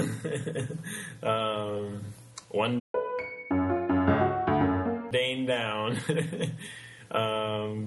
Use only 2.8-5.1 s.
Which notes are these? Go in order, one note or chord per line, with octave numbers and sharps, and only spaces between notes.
B4
C#7
F#2
F4
F#2
C#2
F#4
D2
F#2
A#3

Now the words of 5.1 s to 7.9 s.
Dane down. um,